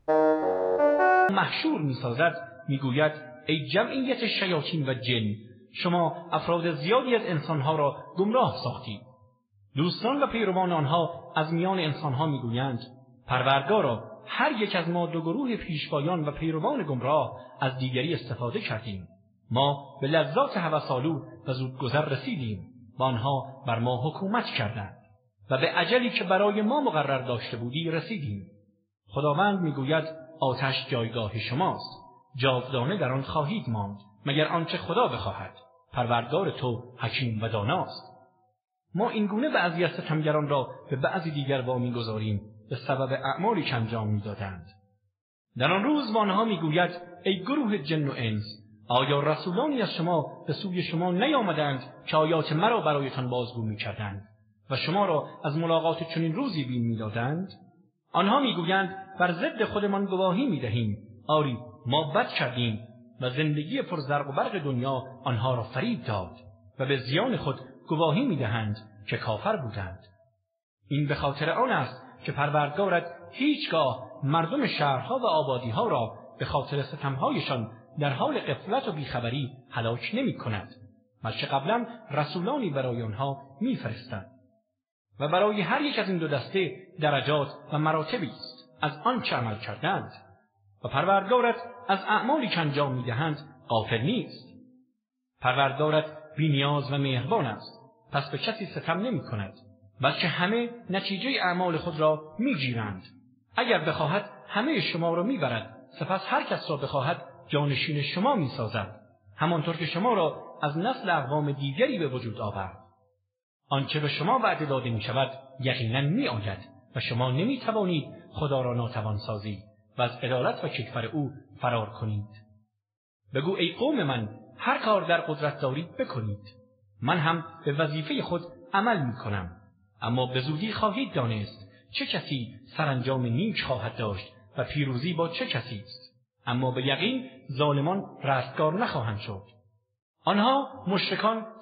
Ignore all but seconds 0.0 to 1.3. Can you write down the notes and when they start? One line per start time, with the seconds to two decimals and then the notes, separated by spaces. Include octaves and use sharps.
0.08 D#3
0.42 F#2
0.78 D4
0.99 F#4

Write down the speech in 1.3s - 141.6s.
محشور می‌سازد می‌گوید ای جمعیت شیاطین و جن شما افراد زیادی از انسانها را گمراه ساختید. دوستان و پیروان آنها از میان انسانها می‌گویند پروردگارا هر یک از ما دو گروه پیشوایان و پیروان گمراه از دیگری استفاده کردیم. ما به لذات هوسالو و زودگذر رسیدیم و آنها بر ما حکومت کردند و به عجلی که برای ما مقرر داشته بودی رسیدیم. خداوند می‌گوید آتش جایگاه شماست. جاودانه در آن خواهید ماند مگر آنچه خدا بخواهد. پروردگار تو حکیم و داناست. ما اینگونه بعضی از ستمگران را به بعضی دیگر وامی گذاریم به سبب اعمالی که انجام می‌دادند. در آن روز به آنها می‌گوید ای گروه جن و انس آیا رسولانی از شما به سوی شما نیامدند که آیات مرا برایتان بازگو می‌کردند و شما را از ملاقات چنین روزی بین می‌دادند؟ آنها می‌گویند بر ضد خودمان گواهی می‌دهیم. آری ما بد کردیم و زندگی پرزرق و برق دنیا آنها را فریب داد و به زیان خود گواهی می‌دهند که کافر بودند. این به خاطر آن است که پروردگارت هیچگاه مردم شهرها و آبادیها را به خاطر ستمهایشان در حال قفلت و بیخبری هلاک نمی کند بلکه قبلا رسولانی برای آنها میفرستند و برای هر یک از این دو دسته درجات و مراتبی است از آنچه عمل کردند. و پروردگارت از اعمالی که انجام می‌دهند غافل نیست. پروردگارت بینیاز و مهربان است. پس به کسی ستم نمی کند بلکه همه نتیجه اعمال خود را می‌گیرند. اگر بخواهد همه شما را می‌برد. سپس هر کس را بخواهد جانشین شما می‌سازد. همانطور که شما را از نسل اقوام دیگری به وجود آورد. آنچه به شما وعده داده می شود یقینا می آید و شما نمی توانید خدا را ناتوان سازی و از عدالت و کفر او فرار کنید. بگو ای قوم من هر کار در قدرت دارید بکنید. من هم به وظیفه خود عمل می کنم اما به زودی خواهید دانست چه کسی سرانجام نیک خواهد داشت و پیروزی با چه کسی است. اما به یقین ظالمان رستگار نخواهند شد. آنها مشرکان